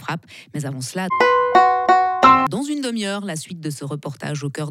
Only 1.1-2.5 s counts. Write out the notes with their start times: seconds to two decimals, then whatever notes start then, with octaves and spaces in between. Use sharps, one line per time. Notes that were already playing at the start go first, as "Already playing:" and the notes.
Already playing: C6
1.20 B4
1.55 F#4
1.89 F#4
2.23 C4 C6 E6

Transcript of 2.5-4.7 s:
dans une demi-heure, la suite de ce reportage au cœur